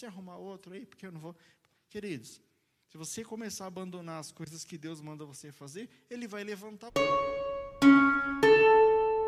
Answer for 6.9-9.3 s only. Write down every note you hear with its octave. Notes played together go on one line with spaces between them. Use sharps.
C#5
C#4
A4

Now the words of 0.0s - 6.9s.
você arrumar outro aí, porque eu não vou. Queridos, se você começar a abandonar as coisas que Deus manda você fazer, Ele vai levantar